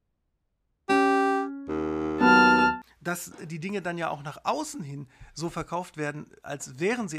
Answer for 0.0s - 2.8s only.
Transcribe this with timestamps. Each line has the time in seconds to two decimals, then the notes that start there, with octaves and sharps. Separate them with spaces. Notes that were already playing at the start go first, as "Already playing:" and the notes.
0.89 C#4 G4
1.68 D#2
2.20 F#3 B3 A5 F6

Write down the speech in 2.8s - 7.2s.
dass die Dinge dann ja auch nach außen hin so verkauft werden, als wären sie